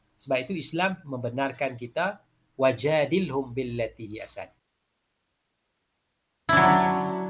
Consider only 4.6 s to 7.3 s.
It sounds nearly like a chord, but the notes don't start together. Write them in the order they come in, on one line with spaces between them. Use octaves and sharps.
E4 D4 F#3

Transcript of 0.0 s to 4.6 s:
Sebab itu Islam membenarkan kita wajadilhum billati asan.